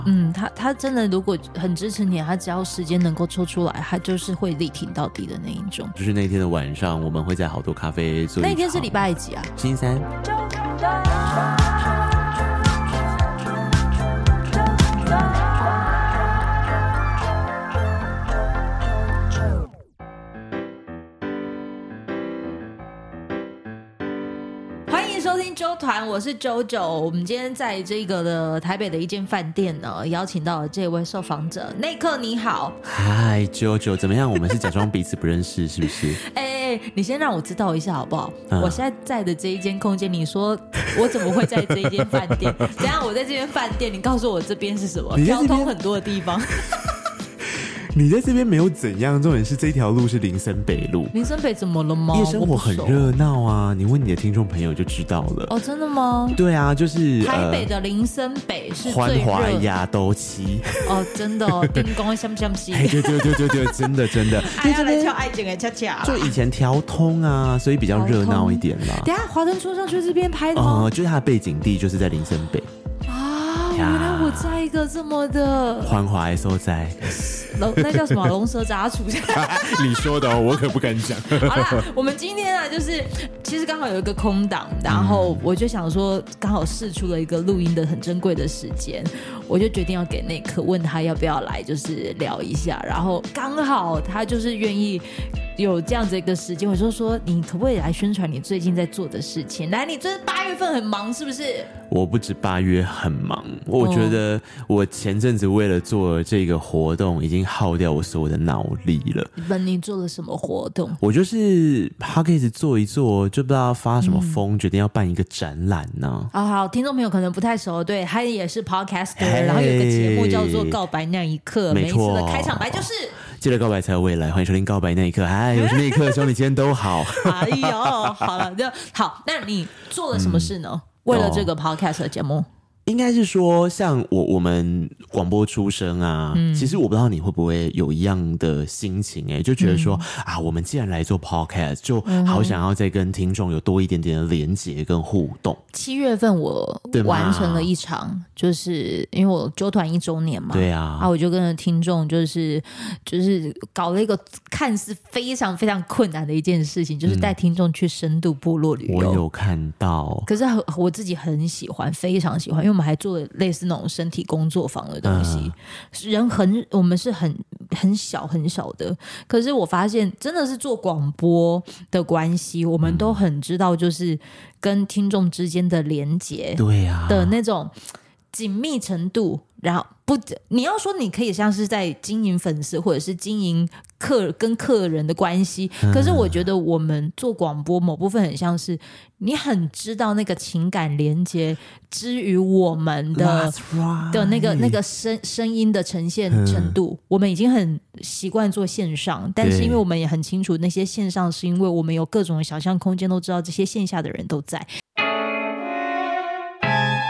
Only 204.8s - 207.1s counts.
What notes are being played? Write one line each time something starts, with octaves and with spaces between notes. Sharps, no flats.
A3 C#4 D4 G#4
F4 F#4
C3 G#3 E5 G#5 A5